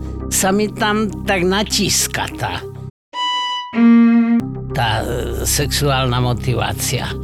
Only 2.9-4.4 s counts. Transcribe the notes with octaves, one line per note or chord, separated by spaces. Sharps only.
B5
A#3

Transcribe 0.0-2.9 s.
sa mi tam tak natíska tá,